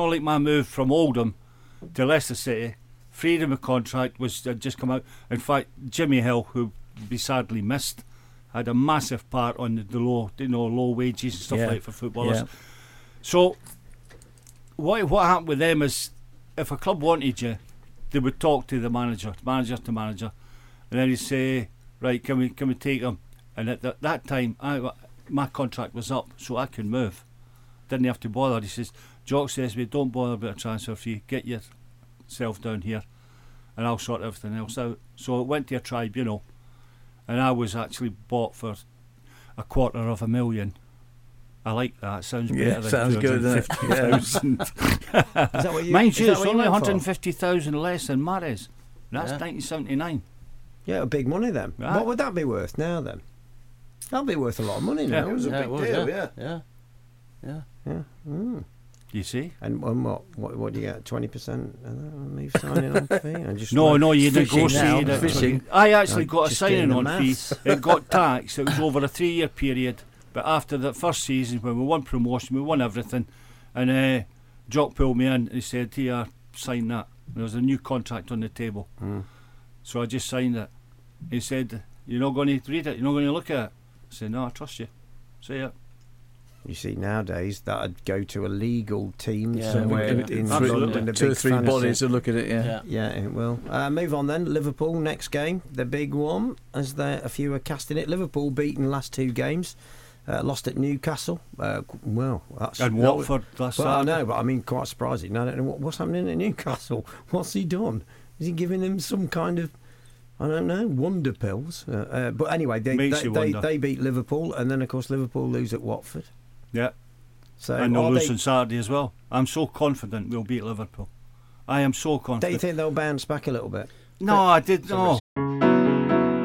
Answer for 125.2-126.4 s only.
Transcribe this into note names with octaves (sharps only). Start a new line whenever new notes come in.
C#3
F#3 B3 E4
C#3
F#3 B3 E4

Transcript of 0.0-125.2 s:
like my move from Oldham to Leicester City, freedom of contract was had just come out. In fact, Jimmy Hill, who be sadly missed, had a massive part on the, the low, you know, low wages and stuff Yeah. like for footballers. Yeah. So, what what happened with them is, if a club wanted you, they would talk to the manager, manager to manager, and then he'd say, "Right, can we can we take him?" And at that, that time, I, my contract was up, so I could move. Didn't have to bother. He says, "Jock says we don't bother about a transfer fee. Get yourself down here, and I'll sort everything else out." So it went to a tribunal, and I was actually bought for a quarter of a million. I like that. Sounds Yeah, better than sounds good, doesn't 250,000. Is that what you- Mind is you, it's only 150,000 less than Mahrez. That's Yeah. 1979. Yeah, big money then. Right. What would that be worth now then? That'll be worth a lot of money now. Yeah, it was a yeah, big was, deal, yeah. yeah. yeah. Yeah. Yeah. Mm. You see? And, and what, what what do you get? Twenty percent on me signing on fee? And just No, no, you negotiated it. I actually I'm got a signing on fee. It got taxed. It was over a three year period. But after the first season, when we won promotion, we won everything. And uh, Jock pulled me in and he said, Here, sign that. There was a new contract on the table. Mm. So I just signed it. He said, You're not going to read it, you're not going to look at it. I said, No, I trust you. Say it. You see, nowadays that'd go to a legal team Yeah, somewhere yeah. in Absolutely. London. a Two or three fantasy. bodies are looking at it, yeah. yeah, it will. Uh, move on then. Liverpool next game, the big one, as there a few are casting it. Liverpool beaten last two games. Uh, lost at Newcastle. Uh, well, that's And Watford last Well, I know, but I mean, quite surprising. I don't know what, what's happening at Newcastle. What's he done? Is he giving them some kind of I don't know, wonder pills. Uh, uh, but anyway, they they, they, they beat Liverpool, and then of course Liverpool lose at Watford. Yeah. So and they'll lose they- on Saturday as well. I'm so confident we'll beat Liverpool. I am so confident. Do you think they'll bounce back a little bit? No, I did no,